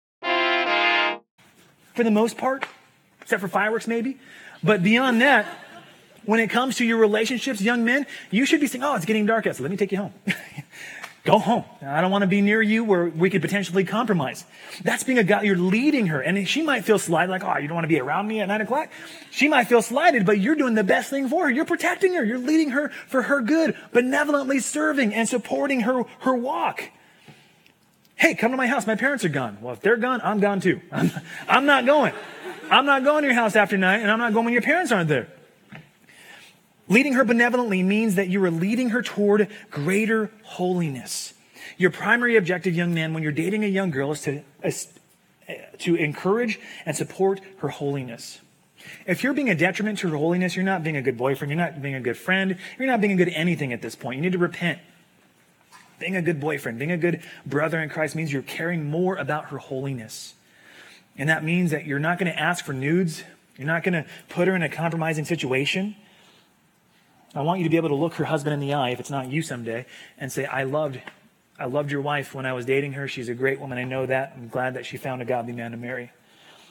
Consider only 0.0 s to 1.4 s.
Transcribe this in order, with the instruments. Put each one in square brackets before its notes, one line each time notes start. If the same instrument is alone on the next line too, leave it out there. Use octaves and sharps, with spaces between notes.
[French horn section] C3 C4 E4 F4
E3 G#3 A#3 D#4 F4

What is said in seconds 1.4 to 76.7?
For the most part, except for fireworks maybe. But beyond that, when it comes to your relationships, young men, you should be saying, oh, it's getting dark out, let me take you home. Go home. I don't want to be near you where we could potentially compromise. That's being a guy, you're leading her. And she might feel slighted, like, oh, you don't want to be around me at nine o'clock. She might feel slighted, but you're doing the best thing for her. You're protecting her. You're leading her for her good, benevolently serving and supporting her, her walk. Hey, come to my house. My parents are gone. Well, if they're gone, I'm gone too. I'm, I'm not going. I'm not going to your house after night, and I'm not going when your parents aren't there. Leading her benevolently means that you are leading her toward greater holiness. Your primary objective, young man, when you're dating a young girl is to, is uh, to encourage and support her holiness. If you're being a detriment to her holiness, you're not being a good boyfriend, you're not being a good friend, you're not being a good anything at this point. You need to repent. Being a good boyfriend, being a good brother in Christ means you're caring more about her holiness. And that means that you're not going to ask for nudes. You're not going to put her in a compromising situation. I want you to be able to look her husband in the eye, if it's not you someday, and say, I loved, I loved your wife when I was dating her. She's a great woman. I know that. I'm glad that she found a godly man to marry.